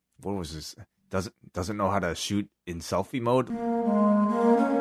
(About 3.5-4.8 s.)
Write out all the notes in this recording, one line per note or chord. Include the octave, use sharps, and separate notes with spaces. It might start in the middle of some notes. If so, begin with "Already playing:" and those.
Already playing: A#3
G#3
A#3
C#4